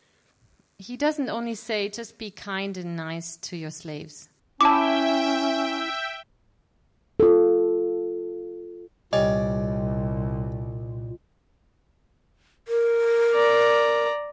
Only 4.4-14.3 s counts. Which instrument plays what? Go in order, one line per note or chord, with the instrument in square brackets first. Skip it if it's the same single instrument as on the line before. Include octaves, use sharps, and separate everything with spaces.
[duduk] C#4 [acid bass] E4 [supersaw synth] E5 G5 [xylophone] A5 D6
[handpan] F4 A4
[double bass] C2 [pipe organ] A#2 [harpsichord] G3 C#4 D5 [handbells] D#5
[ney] A#4
[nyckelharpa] D5 A#5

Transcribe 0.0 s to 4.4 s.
He doesn't only say, just be kind and nice to your slaves.